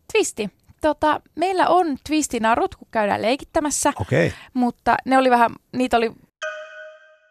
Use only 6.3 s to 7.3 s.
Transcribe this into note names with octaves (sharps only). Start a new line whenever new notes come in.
D#5 F#6 G6